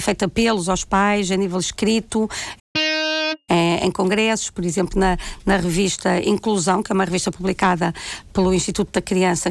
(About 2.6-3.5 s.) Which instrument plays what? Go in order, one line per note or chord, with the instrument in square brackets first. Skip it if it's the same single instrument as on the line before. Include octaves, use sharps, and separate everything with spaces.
[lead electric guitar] D#4